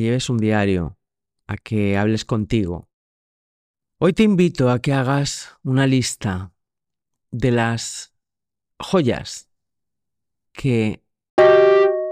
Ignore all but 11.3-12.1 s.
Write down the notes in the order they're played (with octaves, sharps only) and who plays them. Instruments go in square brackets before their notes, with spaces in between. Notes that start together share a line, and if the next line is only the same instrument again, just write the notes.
[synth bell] F#4 D#5 [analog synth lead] G4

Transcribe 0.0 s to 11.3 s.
lleves un diario, a que hables contigo. Hoy te invito a que hagas una lista de las joyas que